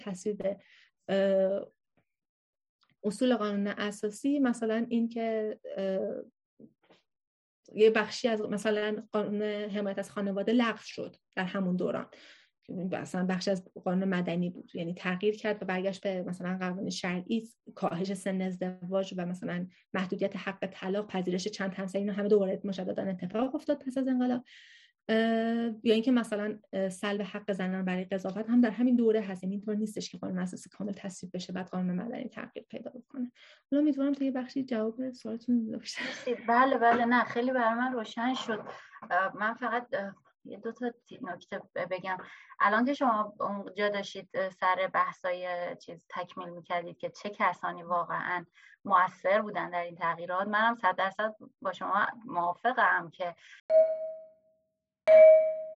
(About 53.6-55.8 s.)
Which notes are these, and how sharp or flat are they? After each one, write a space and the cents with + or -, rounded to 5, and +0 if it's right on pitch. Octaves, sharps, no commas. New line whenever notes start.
D#5 +40
D#5 +25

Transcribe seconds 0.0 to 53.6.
تصویب اصول قانون اساسی مثلا این که یه بخشی از مثلا قانون حمایت از خانواده لغو شد در همون دوران. مثلا بخش از قانون مدنی بود. یعنی تغییر کرد و برگشت به مثلا قانون شرعی کاهش سن ازدواج و مثلا محدودیت حق طلاق پذیرش چند همسری اینا همه دوباره مجددا اتفاق افتاد پس از انقلاب. یا اینکه مثلا سلب حق زنان برای قضاوت هم در همین دوره هست. یعنی اینطور نیستش که قانون اساسی کامل تصویب بشه بعد قانون مدنی تغییر پیدا بکنه. حالا امیدوارم تا یه بخشی جواب سوالتون بله بله. نه خیلی برای من روشن شد. من فقط دو تا نکته بگم. الان که شما اونجا داشتید سر بحثای چیز تکمیل می‌کردید که چه کسانی واقعا موثر بودن در این تغییرات منم صد درصد با شما موافقم که